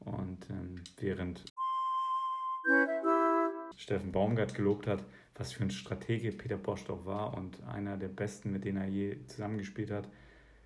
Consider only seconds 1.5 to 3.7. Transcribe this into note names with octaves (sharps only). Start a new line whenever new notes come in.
C6
C#4 E4 B4 G6
E5
E4 G4 E6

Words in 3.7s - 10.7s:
Steffen Baumgart gelobt hat, was für ein Stratege Peter Bosch doch war und einer der besten, mit denen er je zusammengespielt hat,